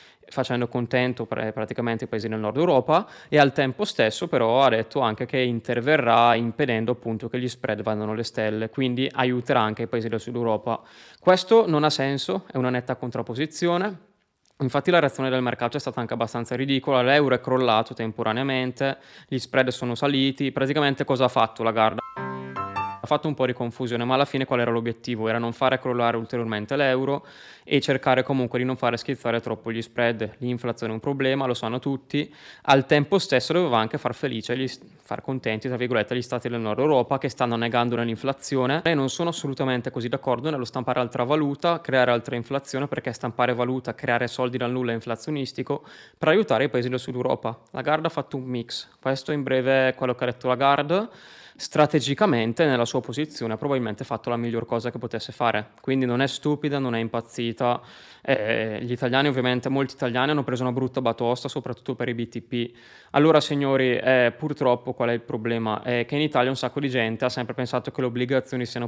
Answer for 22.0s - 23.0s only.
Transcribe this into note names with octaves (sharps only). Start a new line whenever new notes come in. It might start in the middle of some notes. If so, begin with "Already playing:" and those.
Already playing: C6 E6
C3 G3
G2 C6 E6
A5 D6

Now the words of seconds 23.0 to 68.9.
Ha fatto un po' di confusione, ma alla fine qual era l'obiettivo? Era non fare crollare ulteriormente l'euro e cercare comunque di non fare schizzare troppo gli spread. L'inflazione è un problema, lo sanno tutti, al tempo stesso doveva anche far felice, gli, far contenti, tra virgolette, gli stati del nord Europa che stanno negando nell'inflazione e non sono assolutamente così d'accordo nello stampare altra valuta, creare altra inflazione perché stampare valuta, creare soldi dal nulla è inflazionistico turistico per aiutare i paesi del sud Europa. La Garda ha fatto un mix, questo in breve è quello che ha detto la Garda strategicamente nella sua posizione ha probabilmente fatto la miglior cosa che potesse fare. Quindi non è stupida, non è impazzita. Eh, gli italiani, ovviamente, molti italiani hanno preso una brutta batosta, soprattutto per i BTP. Allora, signori, eh, purtroppo qual è il problema? È che in Italia un sacco di gente ha sempre pensato che le obbligazioni siano